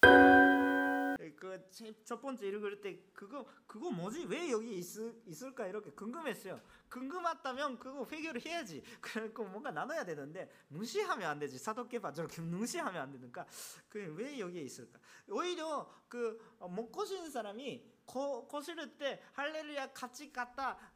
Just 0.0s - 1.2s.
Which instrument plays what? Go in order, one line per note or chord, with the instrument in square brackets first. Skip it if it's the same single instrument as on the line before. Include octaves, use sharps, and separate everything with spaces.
[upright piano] C#4 F#4 B4 [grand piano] G6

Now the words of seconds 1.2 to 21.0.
그 첫 번째 읽을 때 그거 그거 뭐지 왜 여기 있, 있을까 이렇게 궁금했어요. 궁금했다면 그거 해결을 해야지. 그러니까 뭔가 나눠야 되는데 무시하면 안 되지. 사도계파 저렇게 무시하면 안 되니까 그왜 여기에 있을까? 오히려 그 먹고싶는 사람이 거, 거실 때 할렐루야 같이 갔다.